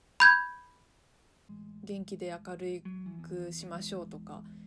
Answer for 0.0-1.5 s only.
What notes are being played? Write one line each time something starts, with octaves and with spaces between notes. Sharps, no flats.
B5 G6 G#6